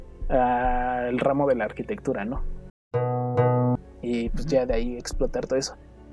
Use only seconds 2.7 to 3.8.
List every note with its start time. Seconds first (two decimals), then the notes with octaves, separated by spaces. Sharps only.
2.94 B2
3.37 B2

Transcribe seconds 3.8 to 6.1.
y pues ya de ahí explotar todo eso.